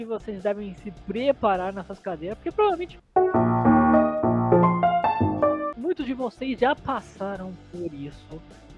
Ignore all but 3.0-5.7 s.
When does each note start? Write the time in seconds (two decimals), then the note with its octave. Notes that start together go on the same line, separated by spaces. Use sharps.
3.16 F#4
3.34 A#1
3.65 D#2
3.94 D#5
4.23 A#1
4.52 F3
4.63 C6
4.83 F5
5.04 A5
5.21 G#1
5.42 D5